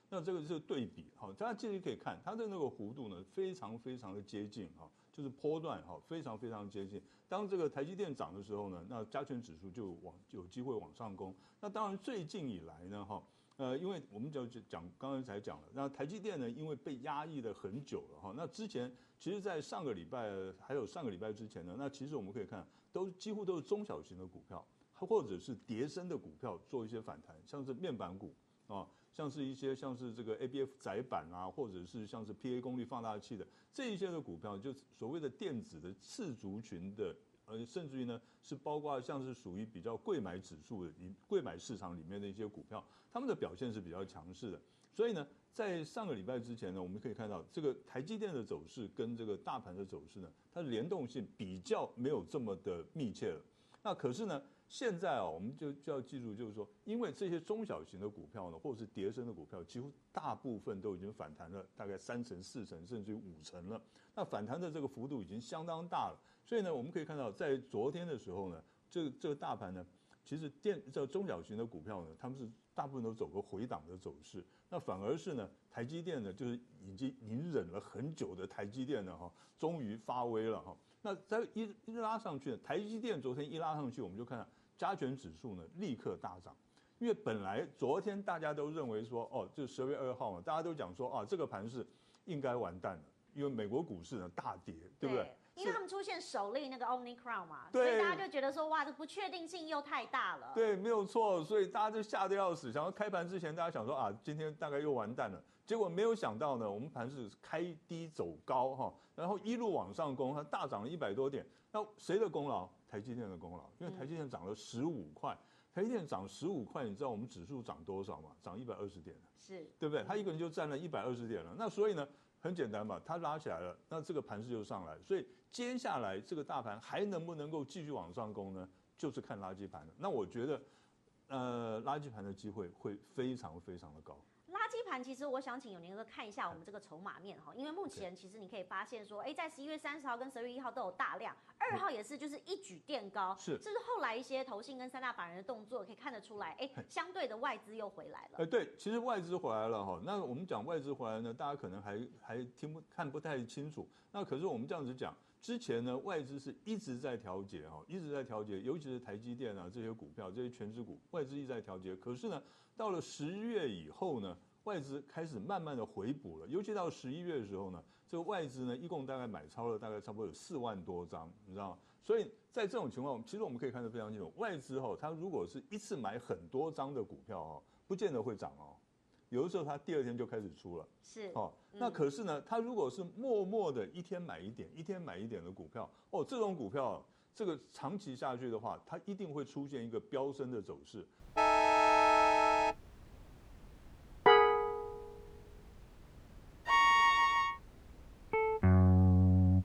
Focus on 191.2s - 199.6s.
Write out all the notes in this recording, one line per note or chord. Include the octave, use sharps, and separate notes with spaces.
D#4 A4 E5 G#5
G#4 A#4 F#5 B5
A#5 C#6
A4
F#2